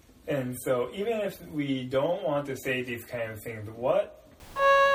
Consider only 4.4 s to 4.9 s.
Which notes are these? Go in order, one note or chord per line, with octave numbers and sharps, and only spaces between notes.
C#5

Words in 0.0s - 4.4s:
And so even if we don't want to say these kind of things, what